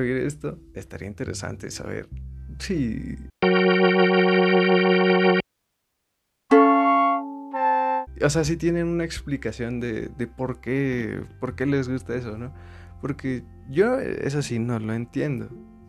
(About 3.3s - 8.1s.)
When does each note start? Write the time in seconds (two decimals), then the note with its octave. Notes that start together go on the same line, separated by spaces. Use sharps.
3.42 F#3 F#4 A#4 G5
6.51 C#4 A4 F5 C#6
7.54 C4 A5